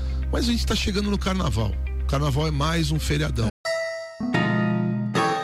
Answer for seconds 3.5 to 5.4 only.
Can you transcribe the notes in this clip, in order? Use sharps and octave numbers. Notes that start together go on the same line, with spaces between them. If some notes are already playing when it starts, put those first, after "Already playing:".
E5 A#5
A3 B3
B2 D3 F3 G#3 D#4
E3 A4 C#5 D#5 G5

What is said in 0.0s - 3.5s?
Mas a gente está chegando no carnaval. O carnaval é mais um feriadão.